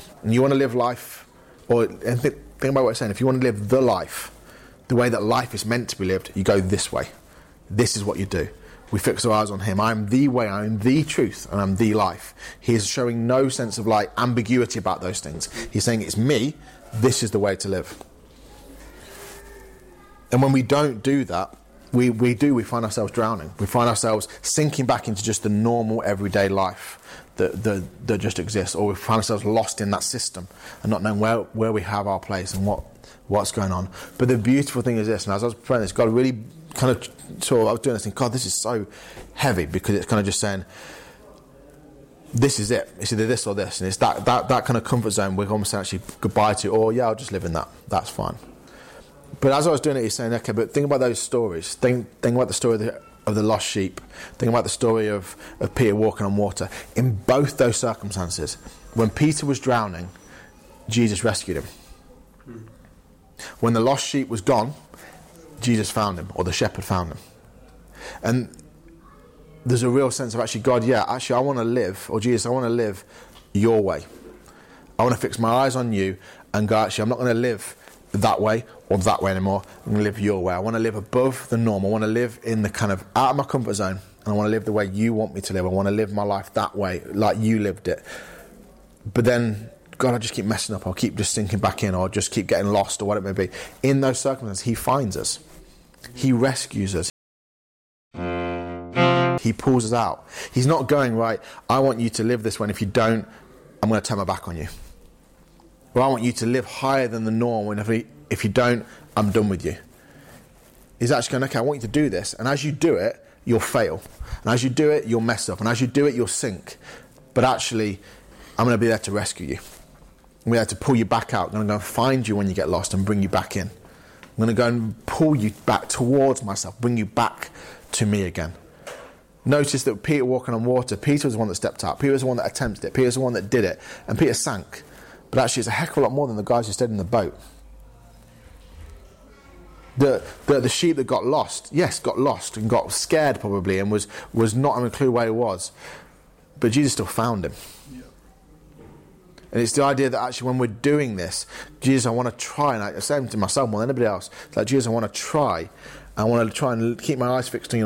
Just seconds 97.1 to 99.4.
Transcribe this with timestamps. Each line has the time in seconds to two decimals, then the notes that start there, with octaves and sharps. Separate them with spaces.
98.16 F2
98.93 C3 F3 C4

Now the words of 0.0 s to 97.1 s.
And you want to live life, or and think, think about what I'm saying. If you want to live the life, the way that life is meant to be lived, you go this way. This is what you do. We fix our eyes on Him. I'm the way, I'm the truth, and I'm the life. He is showing no sense of like ambiguity about those things. He's saying it's me. This is the way to live. And when we don't do that, we, we do, we find ourselves drowning. We find ourselves sinking back into just the normal everyday life that, that, that just exists, or we find ourselves lost in that system and not knowing where, where we have our place and what, what's going on. But the beautiful thing is this, and as I was praying this, God really kind of of, I was doing this and God, this is so heavy because it's kind of just saying, this is it. It's either this or this. And it's that, that, that kind of comfort zone we're almost actually goodbye to, or yeah, I'll just live in that. That's fine. But as I was doing it, he's saying, okay, but think about those stories. Think, think about the story of the, of the lost sheep. Think about the story of, of Peter walking on water. In both those circumstances, when Peter was drowning, Jesus rescued him. When the lost sheep was gone, Jesus found him, or the shepherd found him. And there's a real sense of actually, God, yeah, actually, I want to live, or Jesus, I want to live your way. I want to fix my eyes on you and go, actually, I'm not going to live that way or that way anymore. I'm going to live your way. I want to live above the norm. I want to live in the kind of out of my comfort zone. And I want to live the way you want me to live. I want to live my life that way, like you lived it. But then, God, I just keep messing up. I'll keep just sinking back in, or just keep getting lost, or what it may be. In those circumstances, He finds us. He rescues us.